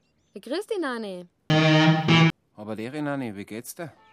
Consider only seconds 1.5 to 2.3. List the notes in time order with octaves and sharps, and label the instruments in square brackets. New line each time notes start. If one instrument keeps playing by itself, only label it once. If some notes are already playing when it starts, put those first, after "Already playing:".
Already playing: [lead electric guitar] D#3
E3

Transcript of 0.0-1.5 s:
Ja, grüß dich, Nani.